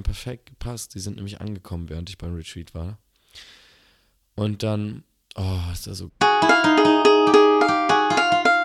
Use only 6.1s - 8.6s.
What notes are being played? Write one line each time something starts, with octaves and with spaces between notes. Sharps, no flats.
F#4 G#4
E4
F5
D#4
G#4
D#4
G#4
G4
G#4
F5
G4
F#4 G#4
F4
F5
F4
F5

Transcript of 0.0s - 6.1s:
perfekt gepasst. Die sind nämlich angekommen, während ich beim Retreat war. Und dann, oh, ist das so